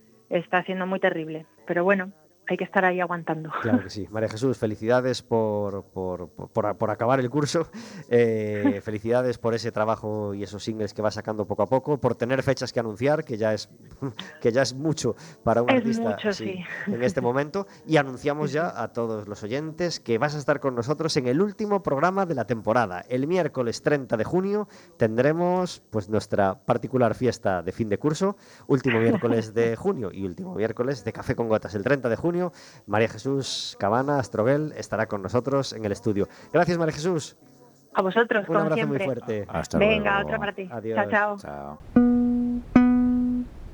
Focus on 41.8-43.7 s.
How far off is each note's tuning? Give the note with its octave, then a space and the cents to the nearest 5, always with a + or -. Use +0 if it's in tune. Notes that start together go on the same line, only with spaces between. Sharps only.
B3 -30
B3 +0